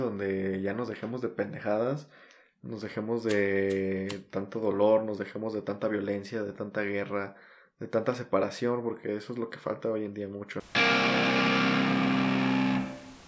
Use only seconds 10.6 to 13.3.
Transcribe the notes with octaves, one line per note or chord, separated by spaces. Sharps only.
C2 A#3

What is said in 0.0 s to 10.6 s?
donde ya nos dejemos de pendejadas, nos dejemos de tanto dolor, nos dejemos de tanta violencia, de tanta guerra, de tanta separación, porque eso es lo que falta hoy en día mucho